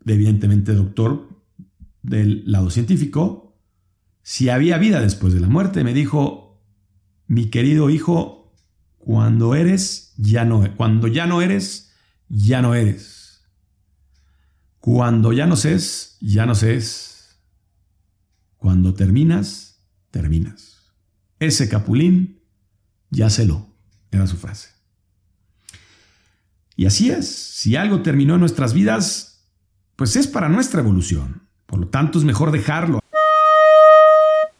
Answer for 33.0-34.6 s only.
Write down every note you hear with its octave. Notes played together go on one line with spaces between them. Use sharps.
D#5